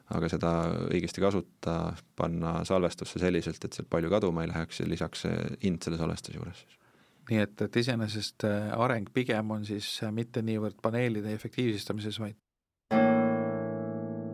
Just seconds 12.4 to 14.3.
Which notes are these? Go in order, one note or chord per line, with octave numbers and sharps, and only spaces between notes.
A2 E3 A#3 D4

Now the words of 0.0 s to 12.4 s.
aga seda õigesti kasutada, panna salvestusse selliselt, et sealt palju kaduma ei läheks ja lisaks see hind selle salvestuse juures siis nii et, et iseenesest äh, areng pigem on siis äh, mitte niivõrd paneelide efektiivistamises, vaid,